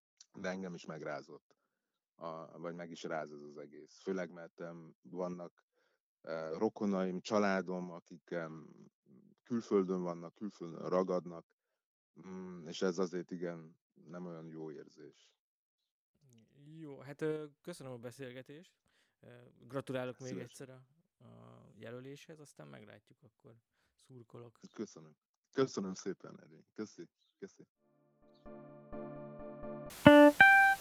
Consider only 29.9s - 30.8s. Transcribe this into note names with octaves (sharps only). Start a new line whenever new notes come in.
D4
G5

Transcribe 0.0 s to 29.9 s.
de engem is megrázott a, vagy meg is ráz ez az egész. Főleg, mert vannak uh, rokonaim, családom, akik külföldön vannak, külföldön ragadnak, um, és ez azért igen nem olyan jó érzés. Jó, hát köszönöm a beszélgetést. Gratulálok Szíves. még egyszer a, a jelöléshez, aztán meglátjuk akkor. Szurkolok. Köszönöm. Köszönöm szépen, Eri. Köszi. Köszi.